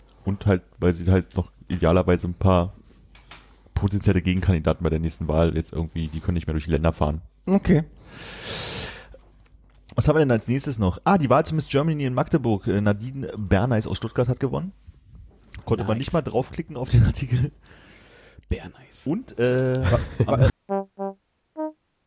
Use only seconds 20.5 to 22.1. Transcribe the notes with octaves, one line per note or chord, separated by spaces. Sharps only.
G3
G3
D#4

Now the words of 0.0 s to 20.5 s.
Und halt, weil sie halt noch idealerweise ein paar potenzielle Gegenkandidaten bei der nächsten Wahl jetzt irgendwie, die können nicht mehr durch die Länder fahren. Okay. Was haben wir denn als nächstes noch? Ah, die Wahl zu Miss Germany in Magdeburg. Äh, Nadine Berneis aus Stuttgart hat gewonnen. Konnte man Nice. nicht mal draufklicken auf den Artikel. Nice. Und äh,